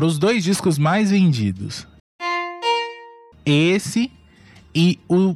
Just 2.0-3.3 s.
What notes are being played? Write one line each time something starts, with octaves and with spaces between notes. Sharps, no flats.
F4
A#4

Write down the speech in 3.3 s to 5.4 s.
Esse e o